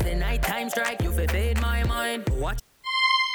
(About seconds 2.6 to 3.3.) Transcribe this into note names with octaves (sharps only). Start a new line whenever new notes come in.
C6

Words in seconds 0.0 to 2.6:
the night time strike, you fi fade my mind. Watch